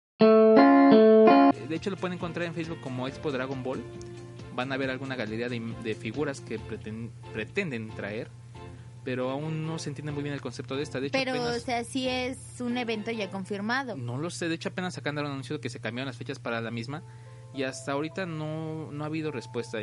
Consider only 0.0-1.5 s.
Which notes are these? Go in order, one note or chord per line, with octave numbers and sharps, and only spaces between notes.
A3
C#4 F4
A3
C#4 F4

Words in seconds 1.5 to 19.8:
de hecho, lo pueden encontrar en Facebook como Expo Dragon Ball. Van a ver alguna galería de, figuras que pretenden traer pero aún no se entiende muy bien el concepto de esta. De pero, o sea, sí es un evento ya confirmado. No lo sé, de hecho apenas un anuncio que se cambiaron las fechas para la misma y hasta ahorita no, no ha habido respuesta.